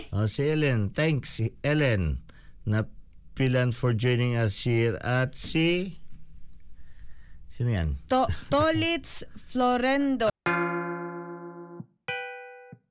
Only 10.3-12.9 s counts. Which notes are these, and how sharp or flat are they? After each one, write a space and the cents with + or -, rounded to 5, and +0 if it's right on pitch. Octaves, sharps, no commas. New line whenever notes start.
F3 -35 C#4 +30 F4 +0
B4 +0 G5 +0